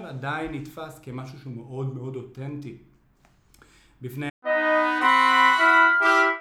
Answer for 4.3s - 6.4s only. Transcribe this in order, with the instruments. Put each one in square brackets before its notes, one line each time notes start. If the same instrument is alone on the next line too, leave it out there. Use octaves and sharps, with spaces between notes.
[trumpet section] B3 D#4 [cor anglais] D#5
[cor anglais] C4 [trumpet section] F#4 F#5 B5
[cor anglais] E4 [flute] F6
[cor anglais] E4 [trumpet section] G4